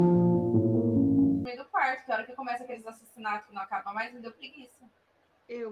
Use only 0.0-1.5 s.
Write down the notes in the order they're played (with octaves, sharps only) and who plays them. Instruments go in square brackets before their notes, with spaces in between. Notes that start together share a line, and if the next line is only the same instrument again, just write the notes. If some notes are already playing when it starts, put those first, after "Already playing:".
Already playing: [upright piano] F3
A#2
A#2
A2
A#3
A1
F#2